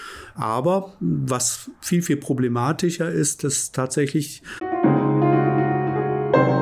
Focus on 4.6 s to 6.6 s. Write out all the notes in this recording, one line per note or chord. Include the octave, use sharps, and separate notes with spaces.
F#4
F4
C#3 G#3 C4 D#4
F4
F#4
F4
F#4
F#4
G#4
C3 D#3 F#3 C4 C5